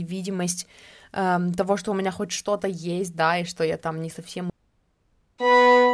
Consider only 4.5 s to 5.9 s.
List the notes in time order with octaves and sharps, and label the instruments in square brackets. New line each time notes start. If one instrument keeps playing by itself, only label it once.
[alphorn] B3 [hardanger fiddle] B5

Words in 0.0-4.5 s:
видимость эм, того, что у меня хоть что-то есть, да, и что я там не совсем